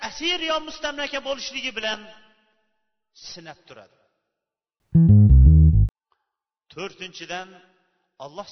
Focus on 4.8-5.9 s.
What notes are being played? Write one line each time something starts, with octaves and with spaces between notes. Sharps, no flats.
E3
G#2
C2
D#2
G#1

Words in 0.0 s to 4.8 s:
asir yo mustamlaka bo'lishligi bilan sinab turadi.